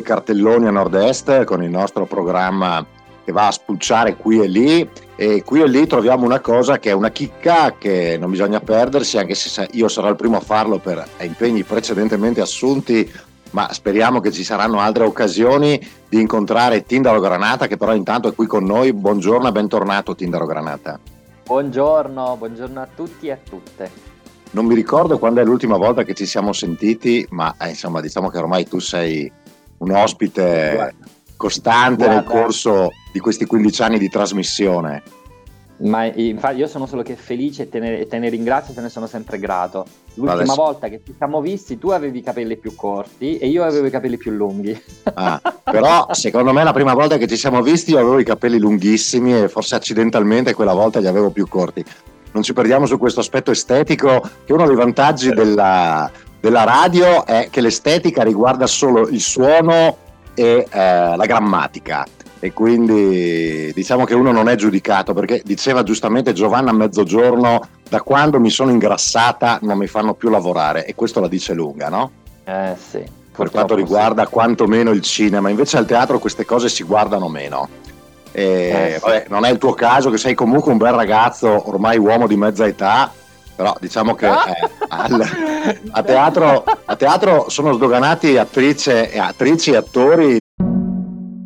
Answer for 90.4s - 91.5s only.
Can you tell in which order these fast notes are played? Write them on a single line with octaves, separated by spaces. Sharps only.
F#3 A3 A#3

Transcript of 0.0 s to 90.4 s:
cartelloni a nord-est con il nostro programma che va a spulciare qui e lì e qui e lì troviamo una cosa che è una chicca che non bisogna perdersi anche se io sarò il primo a farlo per impegni precedentemente assunti ma speriamo che ci saranno altre occasioni di incontrare Tindaro Granata che però intanto è qui con noi. Buongiorno e bentornato Tindaro Granata. Buongiorno, buongiorno a tutti e a tutte. Non mi ricordo quando è l'ultima volta che ci siamo sentiti, ma eh, insomma diciamo che ormai tu sei un ospite Guarda. costante Guarda. nel corso di questi 15 anni di trasmissione. Ma infatti io sono solo che felice e te ne, te ne ringrazio e te ne sono sempre grato. L'ultima Adesso... volta che ci siamo visti tu avevi i capelli più corti e io avevo i capelli più lunghi. Ah, però secondo me la prima volta che ci siamo visti io avevo i capelli lunghissimi e forse accidentalmente quella volta li avevo più corti. Non ci perdiamo su questo aspetto estetico che uno dei vantaggi della, della radio è che l'estetica riguarda solo il suono e eh, la grammatica e quindi diciamo che uno non è giudicato perché diceva giustamente Giovanna a mezzogiorno da quando mi sono ingrassata non mi fanno più lavorare e questo la dice lunga, no? Eh sì. Per quanto riguarda sì. quantomeno il cinema, invece al teatro queste cose si guardano meno. E, eh, vabbè, sì. non è il tuo caso che sei comunque un bel ragazzo, ormai uomo di mezza età, però diciamo che ah! eh, al, a, teatro, a, teatro, sono sdoganati attrice, attrici e attori